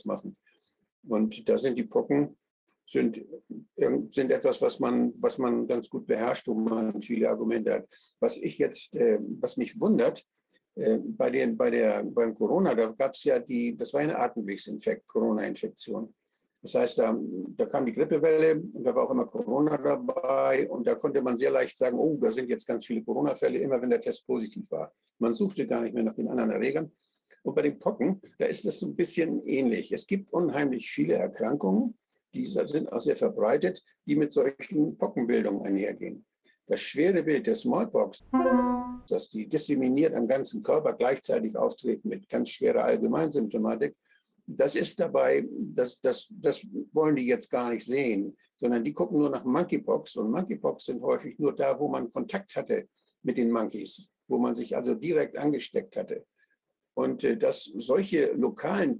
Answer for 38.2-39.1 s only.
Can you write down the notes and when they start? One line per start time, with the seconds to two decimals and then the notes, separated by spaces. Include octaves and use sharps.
38.33 C4
38.39 F4
38.44 C5
38.50 B3